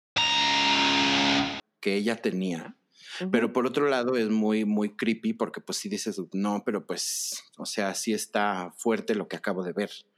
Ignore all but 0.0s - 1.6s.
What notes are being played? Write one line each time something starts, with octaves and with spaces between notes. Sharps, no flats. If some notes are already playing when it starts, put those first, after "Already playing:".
C#2 A#5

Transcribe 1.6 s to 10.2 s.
que ella tenía. Pero por otro lado es muy, muy creepy porque pues si dices, no, pero pues, o sea, sí está fuerte lo que acabo de ver.